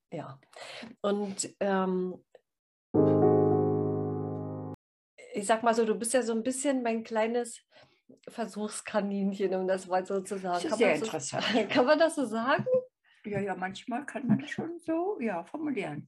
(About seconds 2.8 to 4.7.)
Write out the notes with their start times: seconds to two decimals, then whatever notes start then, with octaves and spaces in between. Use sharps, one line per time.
2.94 G#2 D#3 G#3 C4 G4 A4
3.22 F#4 G#4
3.51 F#4